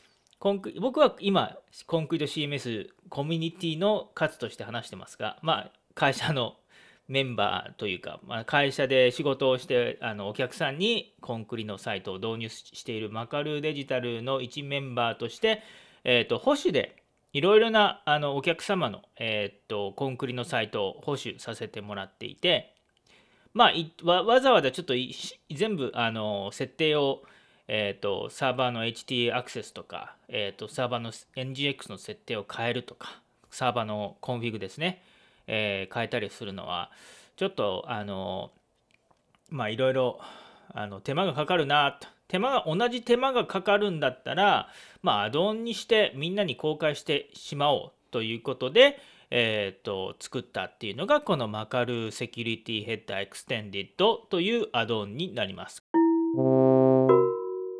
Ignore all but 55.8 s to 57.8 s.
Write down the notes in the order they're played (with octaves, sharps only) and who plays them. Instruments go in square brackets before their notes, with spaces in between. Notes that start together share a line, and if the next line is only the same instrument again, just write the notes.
[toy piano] E4
[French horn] C3
[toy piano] F#4 A#4 B5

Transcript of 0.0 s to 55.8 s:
コンク僕は今、コンクリート CMS コミュニティの数として話してますが、まあ、会社の メンバーというか、まあ、会社で仕事をしてあのお客さんにコンクリのサイトを導入しているマカルデジタルの一メンバーとして、えーと、保守でいろいろなあのお客様の、えーと、コンクリのサイトを保守させてもらっていて、まあ、わざわざちょっと全部あの設定を、えーと、サーバーの HT アクセスとか、えー、とサーバーの NGX の設定を変えるとかサーバーのコンフィグですね、えー、変えたりするのはちょっとあのまあいろいろあの手間がかかるなと手間が同じ手間がかかるんだったらまあアドオンにしてみんなに公開してしまおうということで、えーと、作ったっていうのがこの Macareux Security Header Extended というアドオンになります。